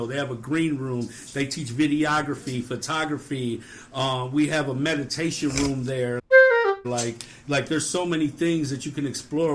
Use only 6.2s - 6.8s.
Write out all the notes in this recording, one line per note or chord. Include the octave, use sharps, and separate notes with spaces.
C5
A#4
G4